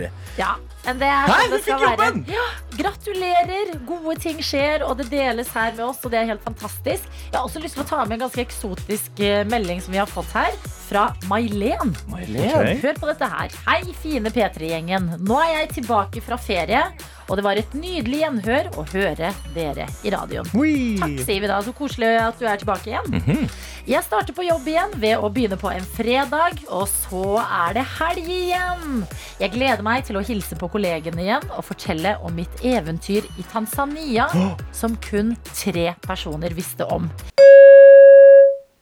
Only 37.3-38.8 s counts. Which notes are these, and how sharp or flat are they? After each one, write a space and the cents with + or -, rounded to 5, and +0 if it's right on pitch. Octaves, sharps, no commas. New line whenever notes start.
C#5 -10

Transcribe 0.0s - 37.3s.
Ja, men det er Hæ, sånn skal fikk jobben! Ja, gratulerer! Gode ting skjer, og det deles her med oss, og det er helt fantastisk. Jeg har også lyst til å ta med en ganske eksotisk eh, melding som vi har fått her, fra May-Len. Ok. Hør på dette her. Hei, fine P3-gjengen. Nå er jeg tilbake fra ferie, og det var et nydelig gjenhør å høre dere i radioen. Takk, sier vi da. Så koselig at du er tilbake igjen. Jeg starter på jobb igjen ved å begynne på en fredag, og så er det helg igjen. Jeg gleder meg til å hilse på kollegene igjen og fortelle om mitt eventyr i Tanzania, som kun tre personer visste om.